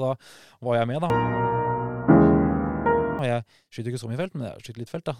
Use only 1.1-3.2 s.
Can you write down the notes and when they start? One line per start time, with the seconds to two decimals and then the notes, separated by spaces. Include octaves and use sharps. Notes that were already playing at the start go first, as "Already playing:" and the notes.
Already playing: B1 A#2 A#4 A#5
2.08 D#2 C#3 E3 G#3
2.86 A#4 A#5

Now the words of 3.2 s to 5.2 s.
Og jeg skyter ikke så mye felt, men jeg skyter litt felt, da.